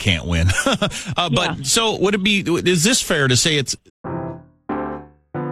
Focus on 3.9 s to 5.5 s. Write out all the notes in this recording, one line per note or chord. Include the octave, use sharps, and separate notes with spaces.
G1 F2 C3 E3
D2 D3 A3 C4 G4
D3 F3 B3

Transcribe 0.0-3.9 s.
can't win. uh, but Yeah. so would it be? Is this fair to say it's